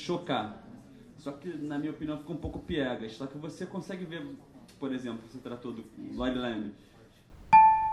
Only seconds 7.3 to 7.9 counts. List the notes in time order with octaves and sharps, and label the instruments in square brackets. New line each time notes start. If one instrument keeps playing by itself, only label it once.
[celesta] A5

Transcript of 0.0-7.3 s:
chocar. Só que, na minha opinião, fica um pouco piegas. Só que você consegue ver, por exemplo, você tratou do Lloyd Lamb.